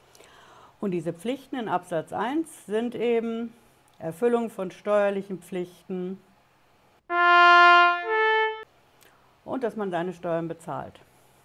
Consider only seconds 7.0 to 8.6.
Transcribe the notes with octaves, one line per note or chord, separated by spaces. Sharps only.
F4
A4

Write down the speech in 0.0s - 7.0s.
Und diese Pflichten in Absatz 1 sind eben Erfüllung von steuerlichen Pflichten